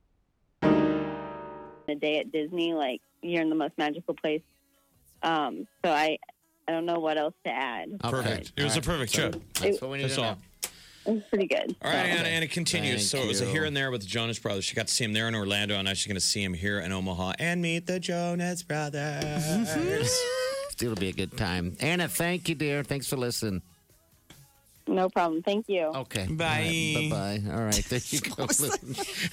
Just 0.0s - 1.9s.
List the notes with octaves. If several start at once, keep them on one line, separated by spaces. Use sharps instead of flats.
D2 D#3 G3 D#4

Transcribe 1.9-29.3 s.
a day at Disney, like you're in the most magical place. Um, so I I don't know what else to add. Okay. Perfect. It was All a perfect show. That's what we need That's to all. know. It was pretty good. All right, So- Anna, and it continues. Thank so it was a you. here and there with the Jonas Brothers. She got to see him there in Orlando, and now she's going to see him here in Omaha and meet the Jonas Brothers. It'll be a good time. Anna, thank you, dear. Thanks for listening. No problem. Thank you. Okay. Bye. Bye bye. All right, there you go.